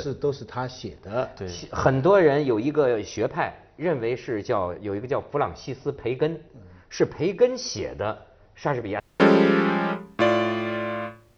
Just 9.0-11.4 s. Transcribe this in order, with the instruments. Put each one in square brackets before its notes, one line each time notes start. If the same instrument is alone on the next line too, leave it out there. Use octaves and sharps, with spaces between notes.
[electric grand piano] F3 G3 G#3 C#4 G4 A4
A2 F4 D5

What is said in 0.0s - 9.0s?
是不是都是他写的？对，很多人有一个学派认为是叫有一个叫弗朗西斯培根，是培根写的莎士比亚。